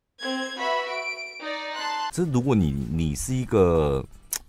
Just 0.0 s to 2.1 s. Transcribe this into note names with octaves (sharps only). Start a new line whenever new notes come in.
C4 G#6
F#4 B4 E5 B5
D7
D#4 D5
A5 C6 F#6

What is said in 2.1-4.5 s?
这如果你你是一个